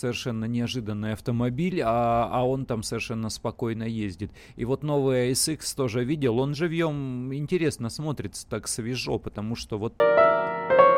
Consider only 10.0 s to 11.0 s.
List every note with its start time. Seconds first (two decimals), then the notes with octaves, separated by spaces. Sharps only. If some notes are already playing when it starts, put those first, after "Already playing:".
Already playing: A#4 D5
10.17 E5
10.70 C5
10.79 C#5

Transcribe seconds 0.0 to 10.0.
совершенно неожиданный автомобиль, а, а он там совершенно спокойно ездит. И вот новый SX тоже видел, он живьем интересно смотрится, так свежо, потому что вот